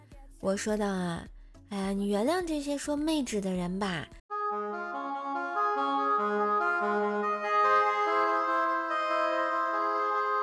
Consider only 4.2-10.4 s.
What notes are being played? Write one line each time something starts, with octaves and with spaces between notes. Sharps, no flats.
G#4
G#3
F4
C#4
C#4
F4
G#4
C#4
G#4
G#3
G#4
F4
G#3
G#3
D#5
G#4
C5
G#4
E4
C5
E4
C5
D#5
E4
C5
E4
G#4
C5
G#4